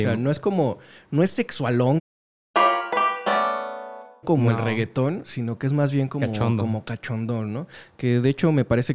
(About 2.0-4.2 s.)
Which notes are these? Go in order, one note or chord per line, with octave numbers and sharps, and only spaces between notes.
F4 G4 A#4 C#5 B5
G4 B4
A3 B3 C#4 D5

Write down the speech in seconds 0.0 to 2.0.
sea, no es como, no es sexualón